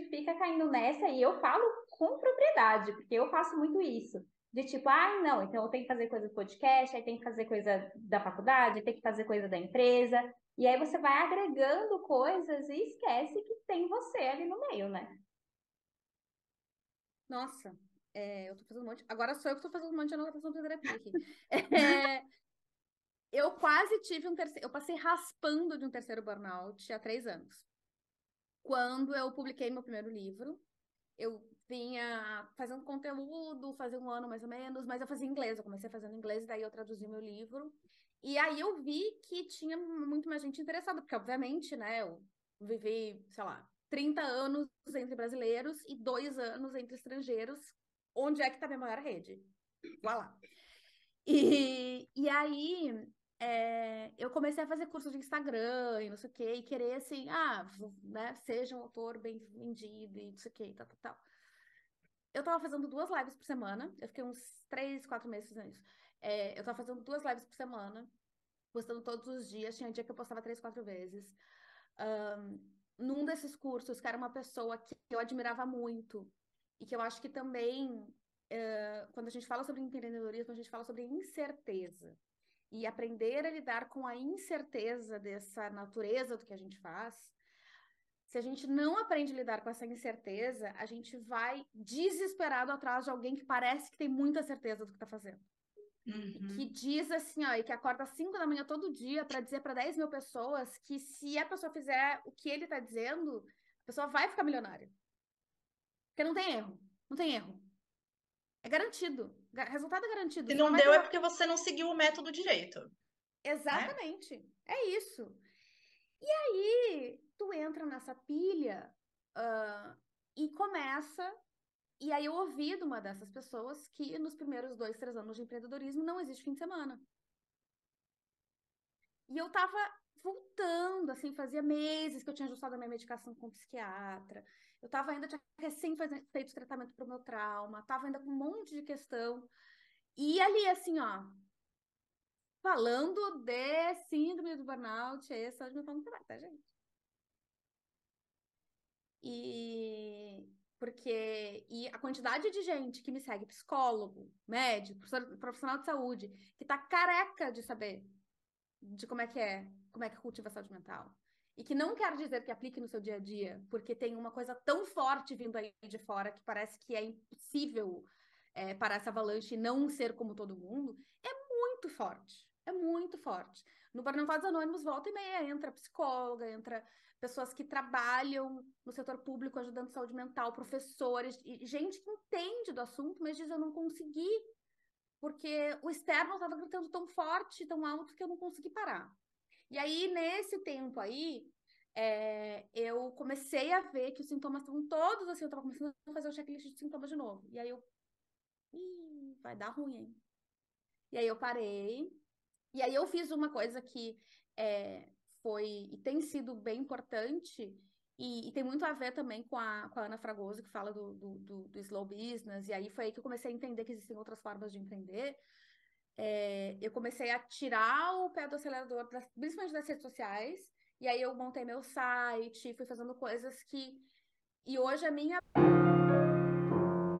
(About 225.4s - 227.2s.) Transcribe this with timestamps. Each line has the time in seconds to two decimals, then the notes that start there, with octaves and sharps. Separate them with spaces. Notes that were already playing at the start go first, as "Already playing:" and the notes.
225.55 D#2 C#3 F3 F#5
225.85 F5
226.08 C#5
226.13 D#5
226.70 F#2 F3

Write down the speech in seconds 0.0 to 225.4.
fica caindo nessa, e eu falo com propriedade, porque eu faço muito isso. De tipo, ah, não, então eu tenho que fazer coisa do podcast, aí tem que fazer coisa da faculdade, tem que fazer coisa da empresa. E aí você vai agregando coisas e esquece que tem você ali no meio, né? Nossa, é, eu tô fazendo um monte. Agora sou eu que tô fazendo um monte de anotação de terapia aqui. É, eu quase tive um terceiro. Eu passei raspando de um terceiro burnout há três anos. Quando eu publiquei meu primeiro livro, eu vinha fazendo conteúdo, fazia um ano mais ou menos, mas eu fazia inglês. Eu comecei fazendo inglês, daí eu traduzi meu livro. E aí eu vi que tinha muito mais gente interessada, porque obviamente, né, eu vivi, sei lá, 30 anos entre brasileiros e dois anos entre estrangeiros. Onde é que tá minha maior rede? Vá lá. E, e aí é, eu comecei a fazer curso de Instagram e não sei o quê, e querer assim, ah, né, seja um autor bem vendido e não sei o quê, tal, tal, tal. Eu tava fazendo duas lives por semana, eu fiquei uns três, quatro meses fazendo isso. É, eu tava fazendo duas lives por semana, postando todos os dias. Tinha dia que eu postava três, quatro vezes. Um, num desses cursos, que era uma pessoa que eu admirava muito e que eu acho que também, uh, quando a gente fala sobre empreendedorismo, a gente fala sobre incerteza. E aprender a lidar com a incerteza dessa natureza do que a gente faz. Se a gente não aprende a lidar com essa incerteza, a gente vai desesperado atrás de alguém que parece que tem muita certeza do que está fazendo. Uhum. Que diz assim, ó, e que acorda às 5 da manhã todo dia para dizer para 10 mil pessoas que se a pessoa fizer o que ele está dizendo, a pessoa vai ficar milionária. Porque não tem erro. Não tem erro. É garantido. Resultado é garantido. Se não, não deu é porque você não seguiu o método direito. Né? Exatamente. Né? É isso. E aí, tu entra nessa pilha uh, e começa e aí eu ouvi de uma dessas pessoas que nos primeiros dois, três anos de empreendedorismo não existe fim de semana. E eu tava voltando, assim, fazia meses que eu tinha ajustado a minha medicação com o psiquiatra. Eu tava ainda, tinha recém feito tratamento para o meu trauma, tava ainda com um monte de questão. E ali, assim, ó, falando de síndrome do burnout, essa é me falando trabalho, tá, gente? E porque e a quantidade de gente que me segue, psicólogo, médico, profissional de saúde, que tá careca de saber de como é que é, como é que cultiva a saúde mental. E que não quer dizer que aplique no seu dia a dia, porque tem uma coisa tão forte vindo aí de fora que parece que é impossível é, parar essa avalanche e não ser como todo mundo, é muito forte. É muito forte. No Burnout Anônimos, volta e meia, entra psicóloga, entra pessoas que trabalham no setor público ajudando saúde mental, professores, gente que entende do assunto, mas diz eu não consegui, porque o externo estava gritando tão forte, tão alto, que eu não consegui parar. E aí, nesse tempo aí, é, eu comecei a ver que os sintomas estavam todos assim, eu estava começando a fazer o checklist de sintomas de novo. E aí eu, Ih, vai dar ruim, hein? E aí eu parei, e aí eu fiz uma coisa que é, foi e tem sido bem importante, e, e, tem muito a ver também com a, com a Ana Fragoso, que fala do, do, do, do, slow business, e aí foi aí que eu comecei a entender que existem outras formas de empreender. É, eu comecei a tirar o pé do acelerador, principalmente das redes sociais, e aí eu montei meu site, fui fazendo coisas que. E hoje a minha,